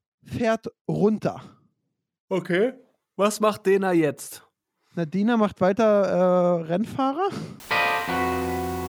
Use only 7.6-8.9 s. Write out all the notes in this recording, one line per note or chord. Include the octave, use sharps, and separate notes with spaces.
A4 C5 D5 D#5 F5 B5
F2 F#4 B4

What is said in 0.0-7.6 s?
fährt runter. Okay. Was macht Dena jetzt? Na, Dena macht weiter äh, Rennfahrer.